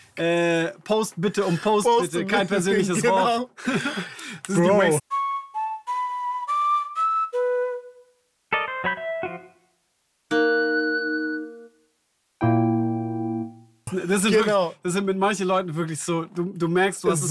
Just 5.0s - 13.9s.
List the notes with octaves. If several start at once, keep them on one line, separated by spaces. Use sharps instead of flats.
C#6
A5
B5
D6
E6
B4
A4 A#4 D5 D#5
C5
F#3 C#5 B5 G6
E5
F3 F4 F#4
A#3 D#4 F#6
A#2 A#3 E4 G5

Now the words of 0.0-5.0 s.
äh, Post bitte um Post, Post bitte, kein persönliches genau. Wort. Das, Bro,